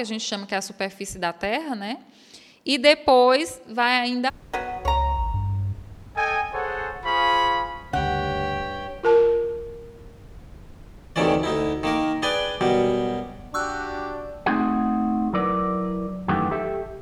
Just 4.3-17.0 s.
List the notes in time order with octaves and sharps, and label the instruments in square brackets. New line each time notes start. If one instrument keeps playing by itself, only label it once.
[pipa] F#3 B3 F#4
[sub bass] C#2 [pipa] C#5 A#5
[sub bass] A1
G2
[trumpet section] A4 D#5 G5 G#5
G#4 A4 C5 C#5 F#5
F4 G#4 C5 F5 B5 C#6
[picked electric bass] D2 C#3 [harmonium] G2 C#5 [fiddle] G4 [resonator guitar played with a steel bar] F#5
[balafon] F4 A#4 A5
[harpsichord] D2 C3 D#3 E3 C#4 D5
D2 D#4 E4
D#3 A#3 A#4
D4 G#4 B4 D5 G5 G#5
F#2 B2 G3
[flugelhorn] D4 [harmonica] F#4 G4 [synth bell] C#6 E6 F#6
[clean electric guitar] A3 C4 D#4 F#4 G#4 F#5
F#3 E4 A#4 B4 D5
F#2 D#3 E3 A3 F#4 G4
G4 A4 E5